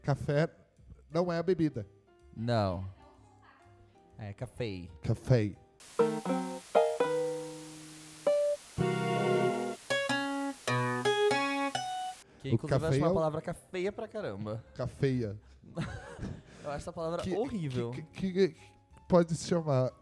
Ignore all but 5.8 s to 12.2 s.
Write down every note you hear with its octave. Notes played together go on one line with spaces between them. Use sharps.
D#3 A3 A#4
F#3 C4
A#4 D#5 F5 G#5 A5
D#3 B4
D5
C3 E3 G3 F#4 A#4 F5
B2 G#3
C#5
C#4
B2
G#4
C#4
F#5